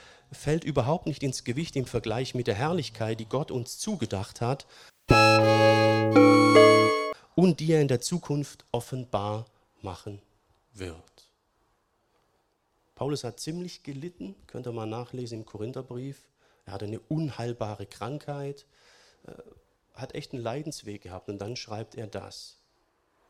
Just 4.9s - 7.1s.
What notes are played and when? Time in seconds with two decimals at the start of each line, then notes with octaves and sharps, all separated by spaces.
5.10 A2 G#5 E6
5.42 G#4 C#5
6.16 D4 B4 C#6
6.55 A4 D#5